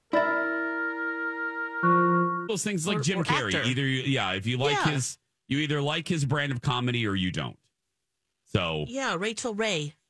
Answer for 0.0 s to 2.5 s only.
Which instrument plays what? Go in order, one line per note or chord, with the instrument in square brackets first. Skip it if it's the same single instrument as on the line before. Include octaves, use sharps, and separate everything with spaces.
[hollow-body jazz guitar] E4 E5 [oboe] A#4 [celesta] D5 A6
[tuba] F3 [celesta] C#6 F6 F#6